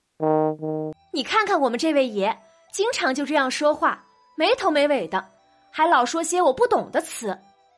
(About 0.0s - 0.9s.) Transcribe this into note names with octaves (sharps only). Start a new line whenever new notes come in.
D#3
D#3